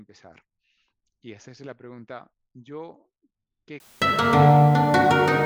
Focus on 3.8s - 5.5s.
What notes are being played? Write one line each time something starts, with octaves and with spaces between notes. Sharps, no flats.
E5
A#3
D3
D4
F#4
A#4
D#4